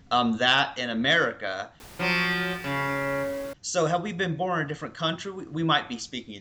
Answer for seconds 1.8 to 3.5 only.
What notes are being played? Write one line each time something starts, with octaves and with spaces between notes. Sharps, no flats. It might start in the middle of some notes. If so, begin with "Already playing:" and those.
F3 F#3
C#3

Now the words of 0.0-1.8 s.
um, that and America.